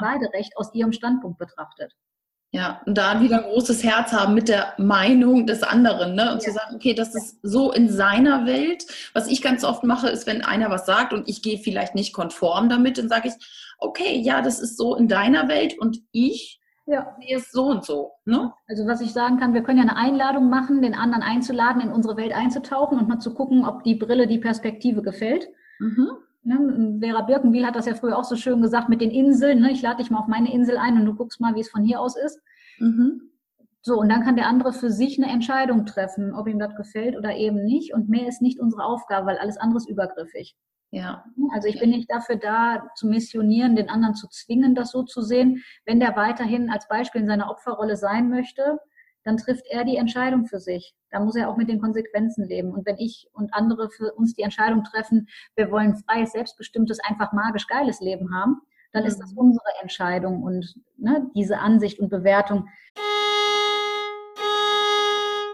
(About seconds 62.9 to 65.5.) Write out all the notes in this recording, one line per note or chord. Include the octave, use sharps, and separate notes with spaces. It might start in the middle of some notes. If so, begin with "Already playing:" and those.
G#4
G#4